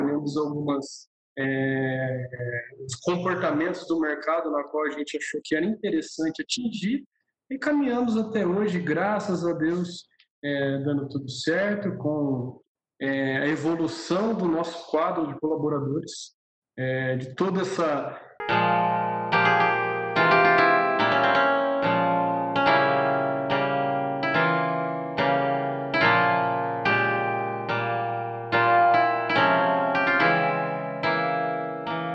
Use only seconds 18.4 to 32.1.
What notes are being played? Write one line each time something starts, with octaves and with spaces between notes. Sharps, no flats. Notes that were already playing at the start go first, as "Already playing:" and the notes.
Already playing: G#4 A#4
A#2 F3 G#3
A#2 F3 A#3 G4
G#4
G4
C3 E3 G#3 F4
G4
F4
E4
A#2 G3 A#3 E4
C#4
C4
C#4
A#2 F3 G#3
C#4
C#3 G3 A#3 E4
C#3 G3 A#3
E4
E3 A#3 F4
C#3 E3 G3 A#3
E4
A#2 F3 A#3 F4
A#2 G#3 G4
A#2 G3 A#3
A#2 G3 A#3 F4
E4
E4
C3 F3 G#3 C#4
G4
F4
C#3 E3 G#3 E4
E3 A#3 E4
E3 A#3